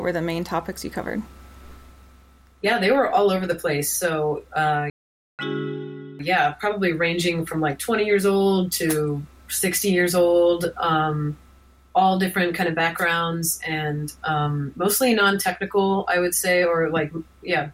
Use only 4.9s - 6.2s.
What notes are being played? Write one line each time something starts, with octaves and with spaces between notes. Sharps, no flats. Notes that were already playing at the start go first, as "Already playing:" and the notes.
D3 G#3 C#4 E4 F#4 G#4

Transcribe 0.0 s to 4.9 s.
were the main topics you covered? Yeah, they were all over the place. So uh,